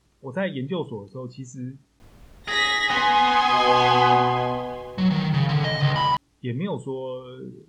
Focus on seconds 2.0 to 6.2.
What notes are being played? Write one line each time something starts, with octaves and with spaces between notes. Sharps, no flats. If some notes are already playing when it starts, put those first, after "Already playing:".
G#4 A#6 B6
B3 G#5 C6
B2
F#3
D#3
C#3
D3
D#5
C#2
B5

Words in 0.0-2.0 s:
我在研究所的时候，其实